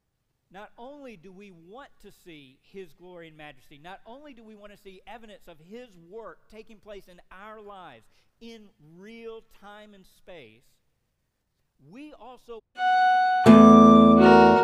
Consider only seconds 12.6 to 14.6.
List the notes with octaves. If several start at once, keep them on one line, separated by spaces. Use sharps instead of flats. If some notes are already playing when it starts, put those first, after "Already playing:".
F#5
E2 A3 D6
F#4 A#4